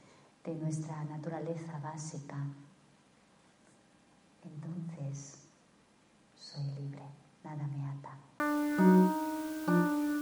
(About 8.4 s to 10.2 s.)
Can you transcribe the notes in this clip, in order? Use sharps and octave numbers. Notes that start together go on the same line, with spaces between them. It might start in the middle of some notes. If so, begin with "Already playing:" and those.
Already playing: D4
F#3 D#4
F3 D4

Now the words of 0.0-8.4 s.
de nuestra naturaleza básica, entonces soy libre, nada me ata.